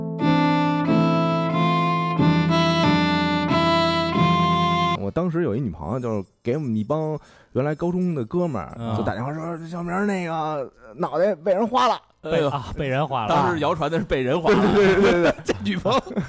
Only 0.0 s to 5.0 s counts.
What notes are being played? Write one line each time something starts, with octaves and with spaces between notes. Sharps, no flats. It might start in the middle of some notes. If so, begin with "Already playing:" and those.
Already playing: E3 A3 C4
E3 A3 C4 D4
E3 A3 C4 E4
E3 A3 C4 F4
F2 E3 G3 D4
E4
F2 E3 G3 D4
F2 E3 G3 E4
F2 E3 G3 F4